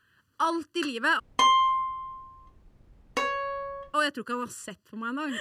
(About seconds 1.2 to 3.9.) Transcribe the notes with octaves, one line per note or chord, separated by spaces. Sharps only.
C6
C#5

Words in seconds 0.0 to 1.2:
Alt i livet.